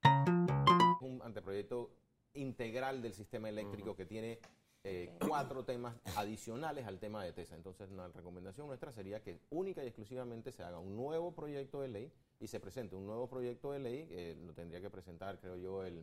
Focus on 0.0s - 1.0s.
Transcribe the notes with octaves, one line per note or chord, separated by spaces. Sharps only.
C#3 A#5
F3
C#2
F3 C6
B5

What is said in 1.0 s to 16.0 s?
un anteproyecto integral del sistema eléctrico que tiene eh, cuatro temas adicionales al tema de TESA. Entonces, la recomendación nuestra sería que única y exclusivamente se haga un nuevo proyecto de ley y se presente un nuevo proyecto de ley, que lo tendría que presentar, creo yo, el